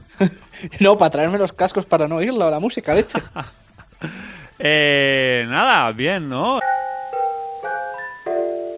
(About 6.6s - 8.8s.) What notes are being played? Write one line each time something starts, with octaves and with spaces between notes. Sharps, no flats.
C5 G5 G#5 F#6 A#6
A#4 B4 G5
G#4 C5 F5 G#5 F#6 G6
B5 A6
F4 G4 A4 D5 E5 F#5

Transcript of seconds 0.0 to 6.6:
no, para traerme los cascos para no oírlo, la música, leche. Eh, nada, bien, ¿no?